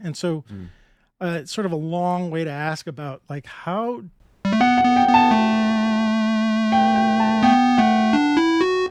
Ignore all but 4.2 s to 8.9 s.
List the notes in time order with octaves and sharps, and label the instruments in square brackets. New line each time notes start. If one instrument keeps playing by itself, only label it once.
[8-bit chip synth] G3
A3
[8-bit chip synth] B3 [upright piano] F#5
[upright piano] F#5
[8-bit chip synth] B3
[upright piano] G5
[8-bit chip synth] B3
[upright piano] A5
[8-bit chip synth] A3
[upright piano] G5
G5
A5
[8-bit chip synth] B3 [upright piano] G5
[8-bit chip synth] A3 [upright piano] F#5
[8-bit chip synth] D4
E4
F#4